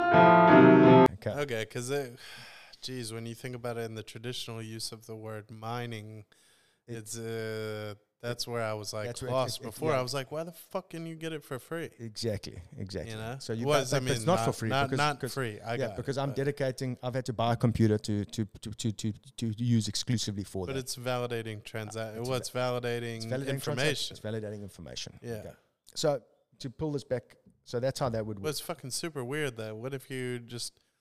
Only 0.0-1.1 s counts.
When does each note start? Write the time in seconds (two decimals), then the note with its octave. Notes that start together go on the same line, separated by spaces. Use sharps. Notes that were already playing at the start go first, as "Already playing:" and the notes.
Already playing: F4
0.11 A2 F3
0.47 C3 D#3 F#3
0.83 C3 F3